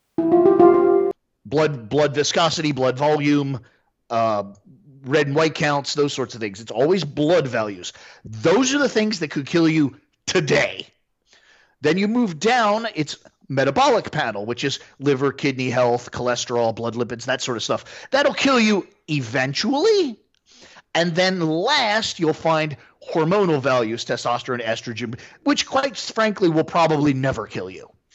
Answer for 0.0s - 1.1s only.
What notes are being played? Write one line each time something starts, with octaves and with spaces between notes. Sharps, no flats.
E4
F4
G4
F4
G4